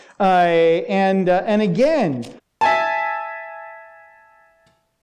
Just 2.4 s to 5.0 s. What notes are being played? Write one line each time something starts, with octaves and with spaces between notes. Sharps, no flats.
E5 G#5 A5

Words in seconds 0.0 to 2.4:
Uh, and, uh, and again,